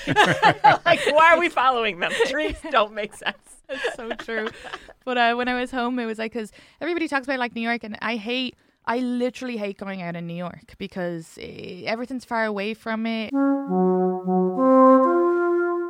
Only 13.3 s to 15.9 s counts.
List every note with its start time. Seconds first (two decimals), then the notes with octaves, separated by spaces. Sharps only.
13.31 C#4
13.67 F#3
14.25 F#3
14.56 C4
15.04 F4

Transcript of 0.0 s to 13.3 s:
like, why are we following them? Dreams don't make sense." It's so true. But uh, when I was home, it was like because everybody talks about like New York, and I hate. I literally hate going out in New York because eh, everything's far away from it.